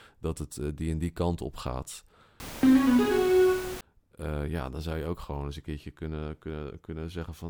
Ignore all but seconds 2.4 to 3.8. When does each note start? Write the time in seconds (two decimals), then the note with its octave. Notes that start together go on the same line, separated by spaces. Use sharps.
2.63 C4
2.75 C#4
2.87 B3
2.99 G#4
3.11 F#4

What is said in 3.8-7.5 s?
uh, ja, dan zou je ook gewoon eens een keertje kunnen, kunnen, kunnen zeggen van,